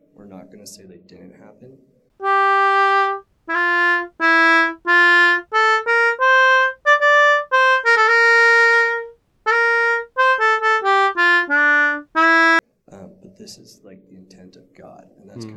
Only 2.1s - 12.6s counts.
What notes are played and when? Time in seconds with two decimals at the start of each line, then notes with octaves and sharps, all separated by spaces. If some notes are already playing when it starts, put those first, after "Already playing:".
2.23 G4
3.49 E4
3.55 F4
4.21 E4
4.88 F4
5.54 A4
5.87 A#4
6.21 C5
6.87 D5
7.01 D5
7.53 C5
7.86 A#4
7.97 A4
8.08 A#4
9.47 A4
9.52 A#4
10.18 C5
10.40 A4
10.62 A4
10.84 G4
11.17 F4
11.50 D4
12.16 E4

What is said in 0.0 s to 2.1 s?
we're not going to say they didn't happen